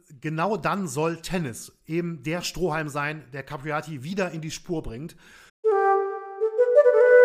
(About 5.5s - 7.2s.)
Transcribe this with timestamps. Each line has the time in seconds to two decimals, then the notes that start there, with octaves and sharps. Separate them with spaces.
5.64 A4
5.72 G4
6.41 A4
6.58 B4
6.75 D5
6.85 B4
6.93 A4
7.01 B4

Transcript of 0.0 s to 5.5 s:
genau dann soll Tennis eben der Strohhalm sein, der Capriati wieder in die Spur bringt.